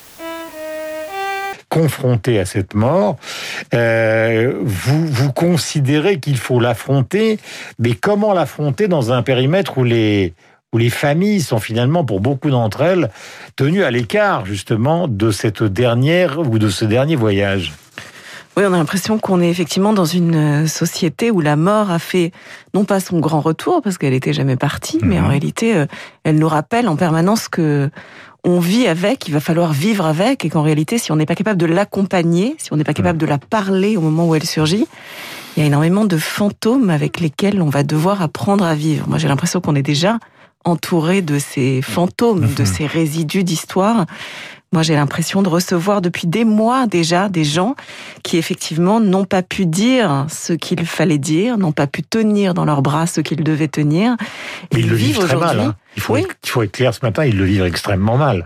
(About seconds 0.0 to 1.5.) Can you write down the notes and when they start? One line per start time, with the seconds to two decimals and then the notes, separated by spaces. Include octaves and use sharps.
0.20 E4
0.51 D#4
1.10 G4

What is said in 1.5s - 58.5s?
confrontée à cette mort. Euh, vous vous considérez qu'il faut l'affronter, mais comment l'affronter dans un périmètre où les où les familles sont finalement, pour beaucoup d'entre elles, tenues à l'écart justement de cette dernière ou de ce dernier voyage? Oui, on a l'impression qu'on est effectivement dans une euh, société où la mort a fait non pas son grand retour parce qu'elle était jamais partie, mais en mhm. réalité, euh, elle nous rappelle en permanence que on vit avec, il va falloir vivre avec, et qu'en réalité, si on n'est pas capable de l'accompagner, si on n'est pas capable de la parler au moment où elle surgit, il y a énormément de fantômes avec lesquels on va devoir apprendre à vivre. Moi, j'ai l'impression qu'on est déjà entouré de ces fantômes, de mhm. ces résidus d'histoire moi, j'ai l'impression de recevoir depuis des mois déjà des gens qui effectivement n'ont pas pu dire ce qu'il fallait dire, n'ont pas pu tenir dans leurs bras ce qu'ils devaient tenir. Et ils le vivent très mal. Hein. Il faut, être, il faut être clair ce matin, ils le vivent extrêmement mal.